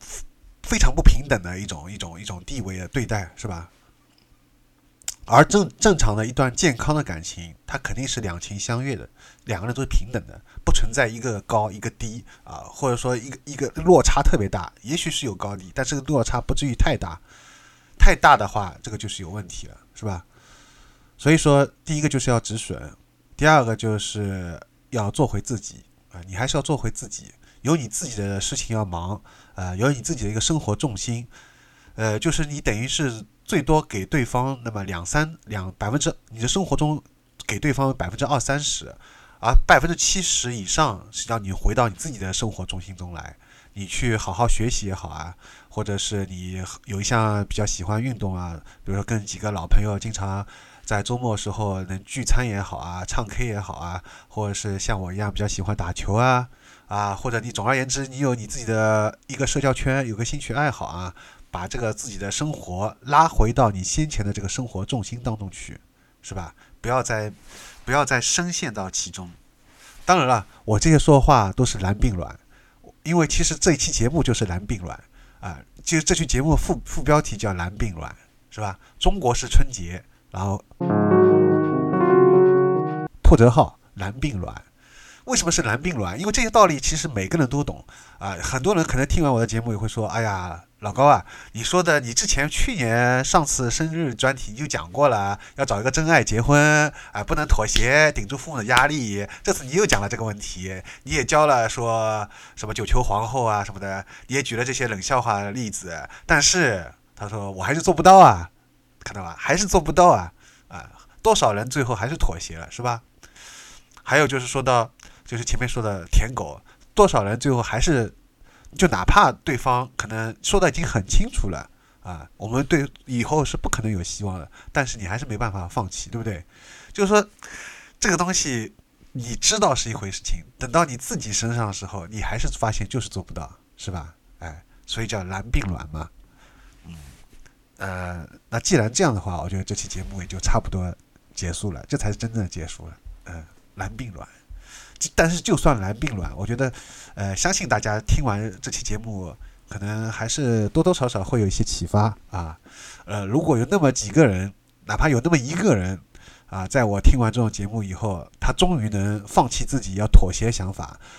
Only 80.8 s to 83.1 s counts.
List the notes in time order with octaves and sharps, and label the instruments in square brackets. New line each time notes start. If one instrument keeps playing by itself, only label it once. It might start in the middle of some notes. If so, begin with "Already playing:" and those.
Already playing: [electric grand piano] C#3 F3
G#2
F#3 F#4
D#3
D#3
C3
F#3 F#4
F4
C#3 F#4
F#3
C#3
D#3